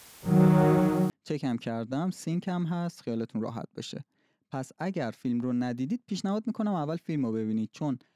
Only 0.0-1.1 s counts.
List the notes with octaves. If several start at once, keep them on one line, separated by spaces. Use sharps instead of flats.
D#3 F#3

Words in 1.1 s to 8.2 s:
چکم کردم سینک هم هست خیالتون راحت بشه. پس اگر فیلم رو ندیدید پیشنهاد می‌کنم اول فیلم رو ببینید چون